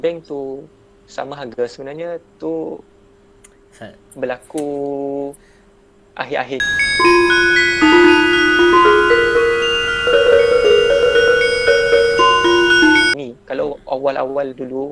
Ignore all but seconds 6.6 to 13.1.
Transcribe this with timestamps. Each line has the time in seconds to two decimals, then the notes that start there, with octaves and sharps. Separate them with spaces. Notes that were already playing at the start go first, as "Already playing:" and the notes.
Already playing: G#6
6.79 C#7
7.00 F#4
7.04 F4 D#7
7.30 F#6
7.56 B6
7.81 D#4 D#6
7.92 F4
8.04 D#4 D#7
8.33 F#6
8.59 F4 F7
8.73 F#4
8.84 G#4 F6
9.10 A#4 B6
9.35 A#4 C#6
9.62 F7
9.88 F6
10.07 B4
10.13 A#4 C#5 F#6
10.26 B4
10.32 A#4 C#5
10.39 C#7
10.51 B4
10.64 G#4 F7
10.71 A#4
10.90 C#5 F#6
11.03 B4
11.15 A#4 F#6
11.28 B4
11.41 C#7
11.67 A#4 C#5 F#6
11.92 A#4 C#5 C#7
12.18 F#4 F7
12.44 F4 F#6
12.70 F#6
12.82 D#4
12.95 C#7